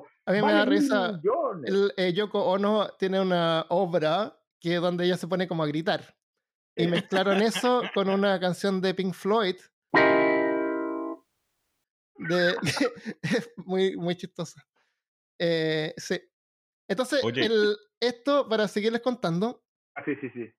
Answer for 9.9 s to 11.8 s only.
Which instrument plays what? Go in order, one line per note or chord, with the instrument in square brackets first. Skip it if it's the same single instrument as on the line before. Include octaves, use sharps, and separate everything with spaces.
[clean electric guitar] C#4 E4 F4 G4 A#4 D#5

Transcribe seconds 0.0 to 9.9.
A mí me da risa. El, eh, Yoko Ono tiene una obra que donde ella se pone como a gritar. Y mezclaron eso con una canción de Pink Floyd.